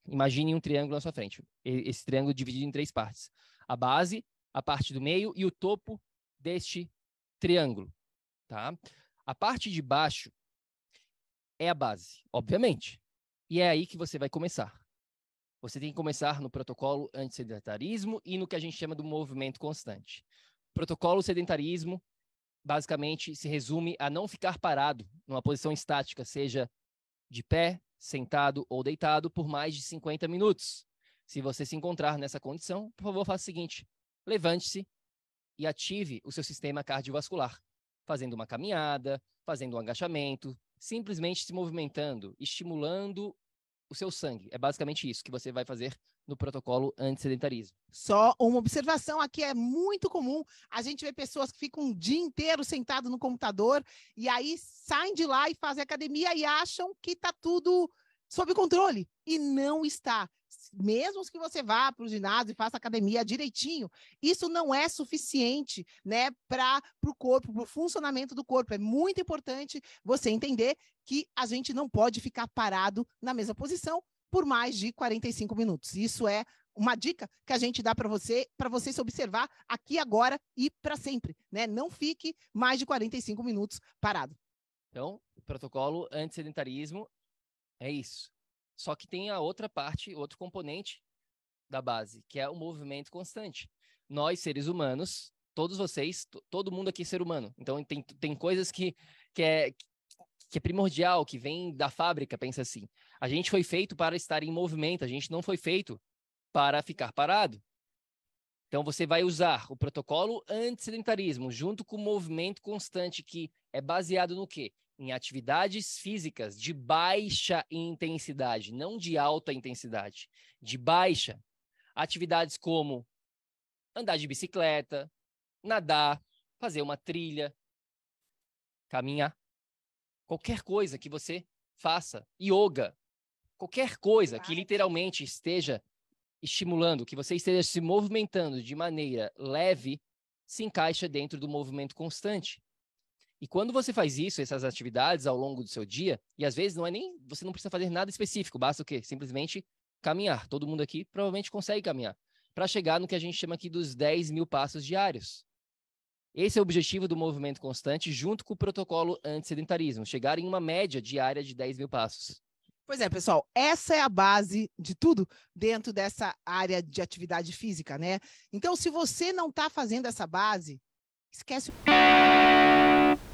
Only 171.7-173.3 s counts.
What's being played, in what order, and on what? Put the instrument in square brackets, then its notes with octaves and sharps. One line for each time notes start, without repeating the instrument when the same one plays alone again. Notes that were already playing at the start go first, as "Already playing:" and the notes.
[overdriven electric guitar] D4 F#4